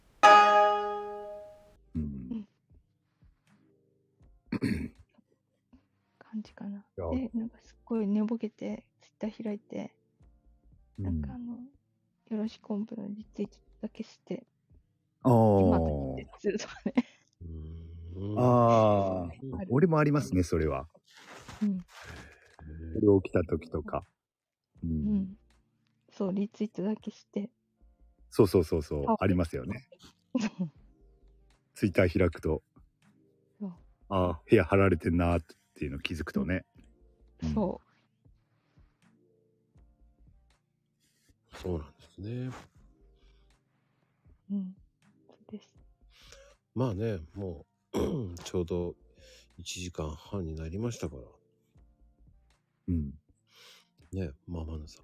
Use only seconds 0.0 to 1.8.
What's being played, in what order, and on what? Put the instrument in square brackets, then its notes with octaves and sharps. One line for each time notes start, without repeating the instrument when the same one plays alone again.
[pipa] G#3 G#4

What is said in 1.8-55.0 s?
うん。感じかな。いやで、なんかすっごい寝ぼけて、ツイッター開いて、なんかあの、よろしく昆布のリツイートだけして、あ今ーだけするとかね。うんあー。ある俺もありますね、それは。うん。これ起きた時とか。う。うんん。そう、リツイートだけして。そうそうそうそうあ。ありますよね。そ うツイッター開くと、そうああ、部屋貼られてんなーっていうの気づくとね。うんそそうなんですね。う。うん。そうです。まあね、もう、ちょうど 1時間半になりましたから。うん。ね、まあまなさん。